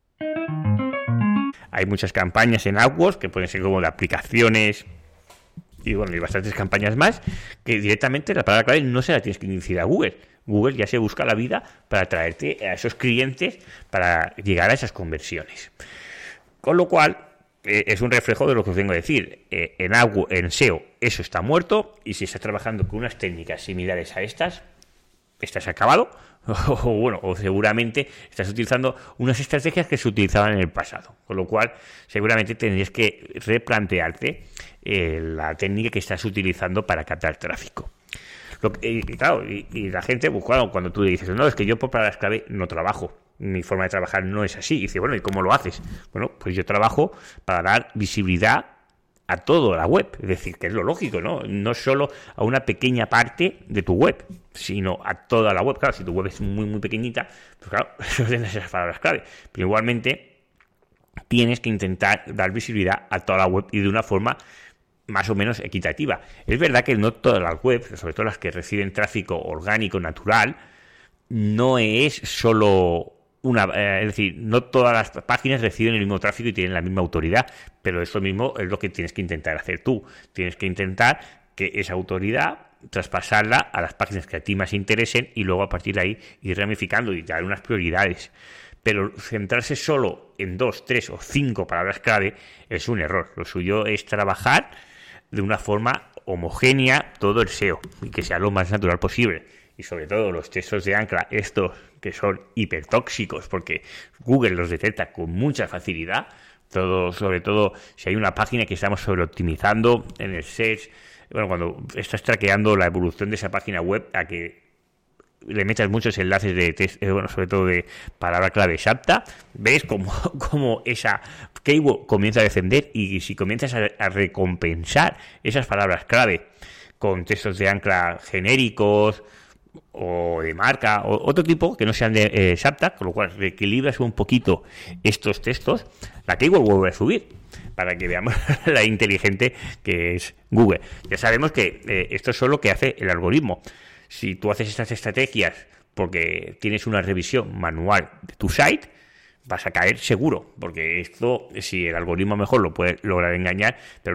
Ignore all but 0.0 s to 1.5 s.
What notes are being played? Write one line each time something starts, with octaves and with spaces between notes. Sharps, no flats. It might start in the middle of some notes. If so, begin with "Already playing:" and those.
D#4
E4
D#3
G#2
C4
C#5
A#2
G#3
C#4